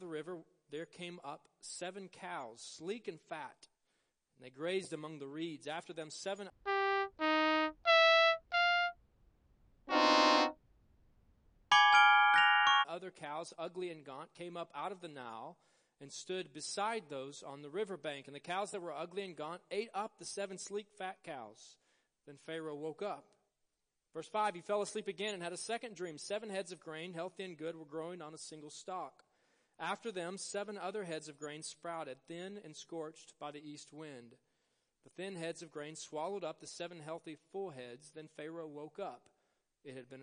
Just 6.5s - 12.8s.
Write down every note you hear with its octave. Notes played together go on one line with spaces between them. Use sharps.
G4
D#4
E5
F5
B3 C4 D4 D#4 F4 F#4
G#5 B5 D6 G#6 C#7 G7
G#5 F6 D7 G7
F#6 A#6 F7
C#6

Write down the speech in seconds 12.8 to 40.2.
other cows, ugly and gaunt, came up out of the Nile and stood beside those on the river bank. And the cows that were ugly and gaunt ate up the seven sleek, fat cows. Then Pharaoh woke up. Verse 5, he fell asleep again and had a second dream. Seven heads of grain, healthy and good, were growing on a single stalk. After them, seven other heads of grain sprouted, thin and scorched by the east wind. The thin heads of grain swallowed up the seven healthy full heads. Then Pharaoh woke up. It had been